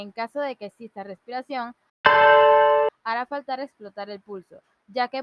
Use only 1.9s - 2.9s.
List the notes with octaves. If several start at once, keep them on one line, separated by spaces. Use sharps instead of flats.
A4 D5 A5 C6 G6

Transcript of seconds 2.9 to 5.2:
hará falta explotar el pulso, ya que